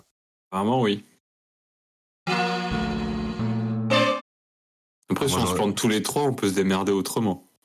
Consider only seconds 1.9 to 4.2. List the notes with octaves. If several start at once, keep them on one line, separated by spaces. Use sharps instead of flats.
F3 A#3
A1 D2 A3
A#2 A3
B3 C5 D5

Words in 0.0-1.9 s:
Apparemment, oui.